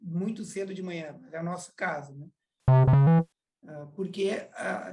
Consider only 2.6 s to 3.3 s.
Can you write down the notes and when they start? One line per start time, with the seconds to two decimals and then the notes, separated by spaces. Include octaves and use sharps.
2.68 C3
2.87 C3
2.93 C#3
3.07 E3